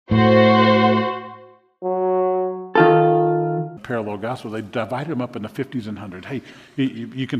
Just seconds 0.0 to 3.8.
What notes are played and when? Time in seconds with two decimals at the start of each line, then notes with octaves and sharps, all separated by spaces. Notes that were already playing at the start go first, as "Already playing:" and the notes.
0.11 A2 F#4 C5
1.83 F#3
2.75 D#3 F4 A4